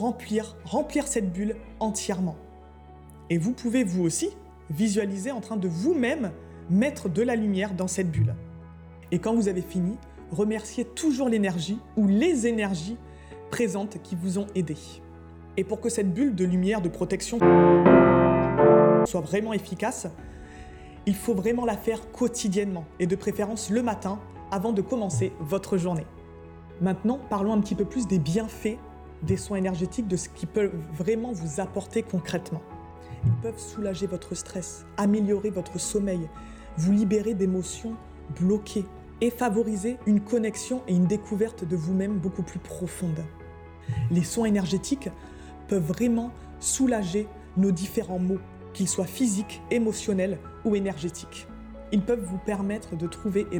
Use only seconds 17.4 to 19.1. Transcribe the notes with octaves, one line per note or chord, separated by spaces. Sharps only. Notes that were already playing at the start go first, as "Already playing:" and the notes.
Already playing: F2 D3 F3
C2 C3 F3 C4
D3 F3 A3 D4 A4